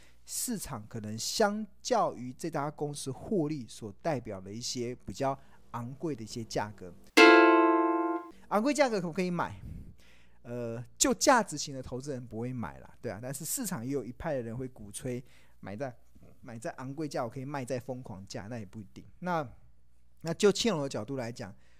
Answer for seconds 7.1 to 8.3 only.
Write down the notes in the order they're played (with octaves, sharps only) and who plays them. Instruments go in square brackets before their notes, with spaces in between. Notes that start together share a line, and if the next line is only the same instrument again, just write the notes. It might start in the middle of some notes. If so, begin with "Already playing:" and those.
[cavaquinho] E4 F4 A4 C5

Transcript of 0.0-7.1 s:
市场可能相较于这家公司获利所代表的一些比较昂贵的一些价格，